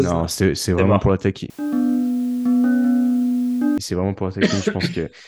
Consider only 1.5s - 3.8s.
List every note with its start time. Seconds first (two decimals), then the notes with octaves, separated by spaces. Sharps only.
1.59 D4
1.73 B3
2.45 B3
2.64 C#4
2.84 B3
3.61 D4